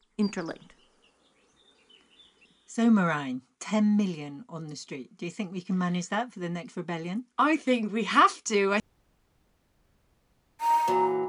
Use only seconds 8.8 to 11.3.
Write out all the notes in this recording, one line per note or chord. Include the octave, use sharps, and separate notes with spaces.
A#5
A#2 E3 F#3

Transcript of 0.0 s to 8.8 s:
interlinked. So, Marine, 10 million on the street. Do you think we can manage that for the next rebellion? I think we have to. I